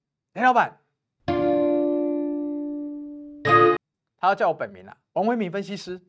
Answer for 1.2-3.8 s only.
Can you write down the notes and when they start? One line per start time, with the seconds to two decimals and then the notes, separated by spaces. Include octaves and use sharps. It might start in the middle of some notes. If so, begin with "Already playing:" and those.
1.28 D4 F4
3.45 D3 C#4 F4 D#6 A#6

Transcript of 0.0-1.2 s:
林老板，